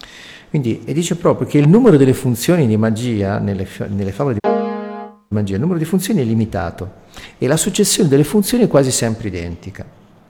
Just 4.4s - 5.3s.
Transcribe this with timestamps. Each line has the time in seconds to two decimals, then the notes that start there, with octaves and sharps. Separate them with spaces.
4.44 G#3 A#3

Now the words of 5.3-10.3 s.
magia, il numero di funzioni è limitato e la successione delle funzioni è quasi sempre identica.